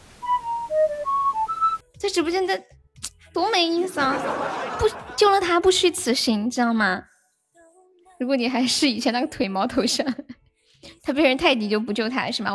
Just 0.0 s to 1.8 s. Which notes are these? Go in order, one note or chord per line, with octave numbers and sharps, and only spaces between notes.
B5
A#5
D#5
D5
C#6
A5
E6
E6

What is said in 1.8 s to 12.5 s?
在直播间的多没意思啊！不救了他不虚此行，知道吗？如果你还是以前那个腿毛头像，他被人泰迪就不救他是吗？